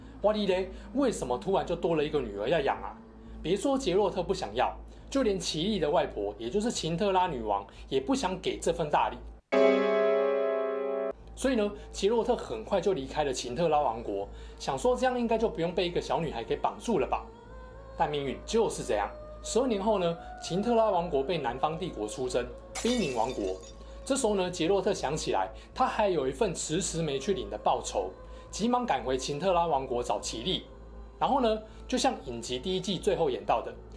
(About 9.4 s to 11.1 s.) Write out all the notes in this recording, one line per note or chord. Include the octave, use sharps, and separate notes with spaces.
G3 C4 G#4 C#5 E5 C#7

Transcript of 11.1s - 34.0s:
所以呢，杰洛特很快就离开了琴特拉王国，想说这样应该就不用被一个小女孩给绑住了吧？但命运就是这样。十二年后呢，琴特拉王国被南方帝国出征，濒临亡国。这时候呢，杰洛特想起来，他还有一份迟迟没去领的报酬，急忙赶回琴特拉王国找奇丽。然后呢，就像影集第一季最后演到的，